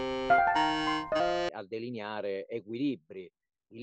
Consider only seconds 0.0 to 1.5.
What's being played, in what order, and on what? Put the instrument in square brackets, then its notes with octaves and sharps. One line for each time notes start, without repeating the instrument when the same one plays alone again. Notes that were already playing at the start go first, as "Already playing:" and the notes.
Already playing: [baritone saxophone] C3
[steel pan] F5
G5
A5
[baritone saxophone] D#3 [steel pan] A#5
[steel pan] C6
D#5
[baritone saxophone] D#3
[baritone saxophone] F3 [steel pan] F5